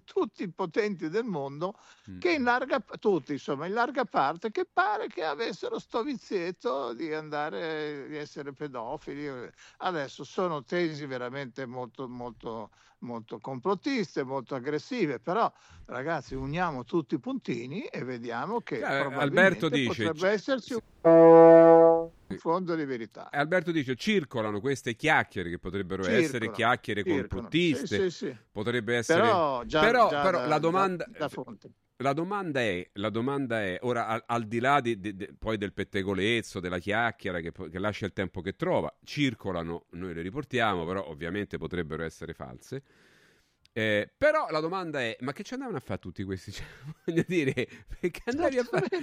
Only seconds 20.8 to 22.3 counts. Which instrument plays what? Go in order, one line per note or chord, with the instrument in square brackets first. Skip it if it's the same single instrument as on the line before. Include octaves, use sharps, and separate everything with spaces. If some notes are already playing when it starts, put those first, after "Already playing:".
[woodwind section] E3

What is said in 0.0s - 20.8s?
tutti i potenti del mondo, Mm. che in larga, tutti, insomma, in larga parte, che pare che avessero sto vizietto di andare, di essere pedofili. Adesso sono tesi veramente molto, molto, molto complottiste, molto aggressive, però ragazzi uniamo tutti i puntini e vediamo che Eh, probabilmente Alberto dice- potrebbe esserci sì.